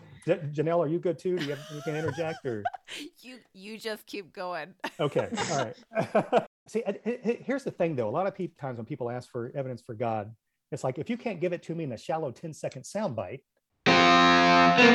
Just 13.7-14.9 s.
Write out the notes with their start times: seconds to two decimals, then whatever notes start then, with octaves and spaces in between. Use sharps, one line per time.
13.88 C4 F4
14.78 A#3 B3